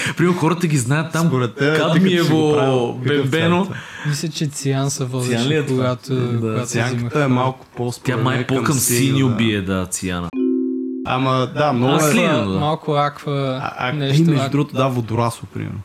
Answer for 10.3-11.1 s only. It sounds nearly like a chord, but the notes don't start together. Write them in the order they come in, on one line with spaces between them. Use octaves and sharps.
C4 F#4 E4